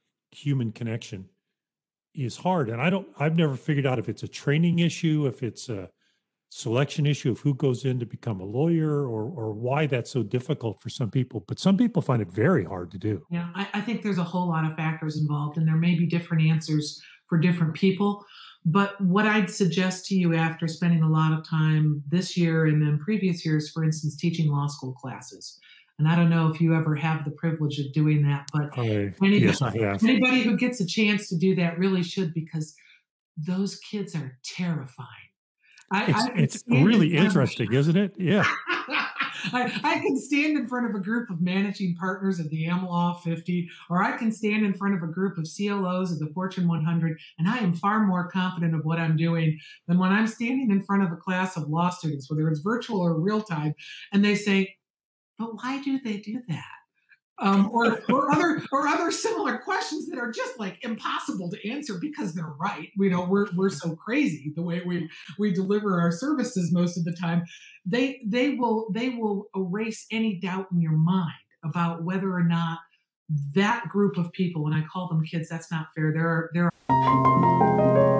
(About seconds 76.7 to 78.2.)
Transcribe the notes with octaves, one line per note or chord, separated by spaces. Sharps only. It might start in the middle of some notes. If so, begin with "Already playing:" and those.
C3 A#5
C6
C3
C6
F3
A#5
G#3 G5
D#5
C3
C#5